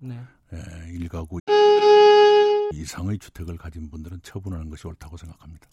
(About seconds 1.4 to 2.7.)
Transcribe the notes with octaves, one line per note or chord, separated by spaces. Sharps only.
G#4
G#4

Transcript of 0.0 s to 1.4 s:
네. 예, 일가구